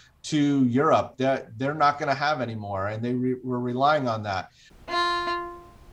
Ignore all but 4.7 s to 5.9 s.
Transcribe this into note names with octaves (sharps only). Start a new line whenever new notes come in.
F4